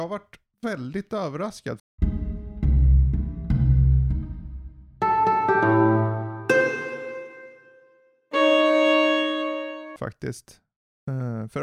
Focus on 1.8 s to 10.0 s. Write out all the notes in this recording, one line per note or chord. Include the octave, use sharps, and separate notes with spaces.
G#3
C2
E3
C2
D#4
A4
A4
G4
A2
C5
D#4 C#5